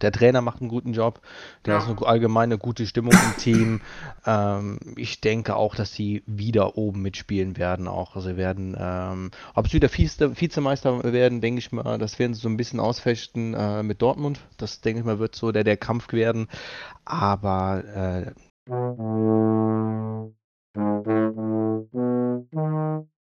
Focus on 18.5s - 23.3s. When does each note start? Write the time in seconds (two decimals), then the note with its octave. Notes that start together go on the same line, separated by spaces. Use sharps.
18.70 B2
19.00 A2
20.77 G#2
21.07 A2
21.36 A2
21.95 B2
22.55 D#3